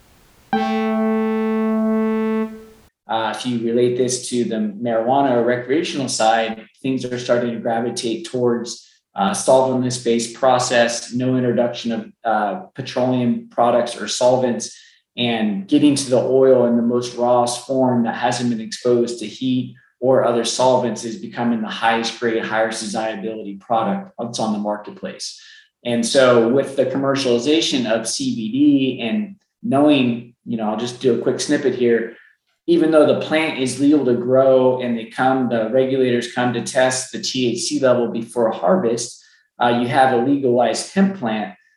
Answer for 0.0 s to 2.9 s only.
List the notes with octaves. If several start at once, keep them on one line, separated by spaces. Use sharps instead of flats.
A3 G5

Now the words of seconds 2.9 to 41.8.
Uh, if you relate this to the marijuana or recreational side, things are starting to gravitate towards uh, solventless based process, no introduction of uh, petroleum products or solvents, and getting to the oil in the most rawest form that hasn't been exposed to heat or other solvents is becoming the highest grade, highest desirability product that's on the marketplace. And so, with the commercialization of CBD and knowing, you know, I'll just do a quick snippet here even though the plant is legal to grow and they come, the regulators come to test the THC level before harvest, uh, you have a legalized hemp plant.